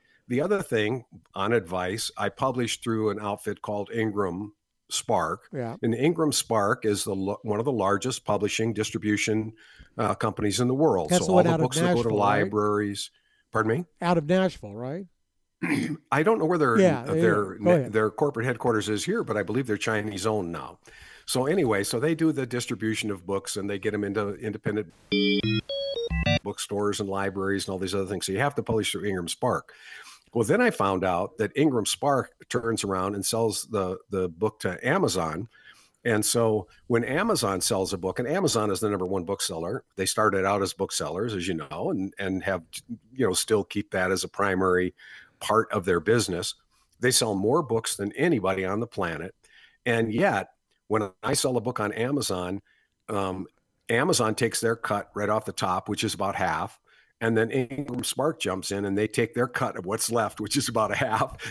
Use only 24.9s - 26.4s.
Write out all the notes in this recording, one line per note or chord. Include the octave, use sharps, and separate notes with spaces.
G3 D4 G#4
A#2 G#3 E4
C#5
A#4
C2 E3
G2 D3 E3 A#3 D5 F#5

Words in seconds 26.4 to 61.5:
bookstores and libraries and all these other things. So you have to publish through Ingram Spark. Well, then I found out that Ingram Spark turns around and sells the the book to Amazon. And so when Amazon sells a book, and Amazon is the number one bookseller, they started out as booksellers, as you know, and and have you know still keep that as a primary part of their business. They sell more books than anybody on the planet, and yet when I sell a book on Amazon, um, Amazon takes their cut right off the top, which is about half. And then Ingram Spark jumps in and they take their cut of what's left, which is about a half.